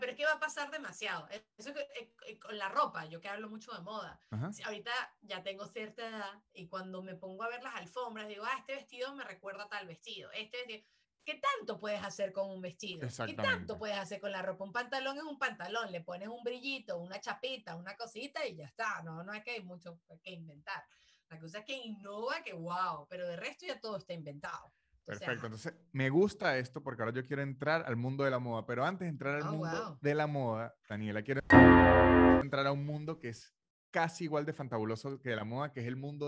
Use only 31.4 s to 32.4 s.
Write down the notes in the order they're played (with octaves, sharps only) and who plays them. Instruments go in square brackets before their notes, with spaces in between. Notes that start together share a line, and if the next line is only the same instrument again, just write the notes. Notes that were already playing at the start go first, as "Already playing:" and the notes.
[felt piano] B1 F2 A#6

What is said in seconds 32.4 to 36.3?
entrar a un mundo que es casi igual de fantabuloso que de la moda, que es el mundo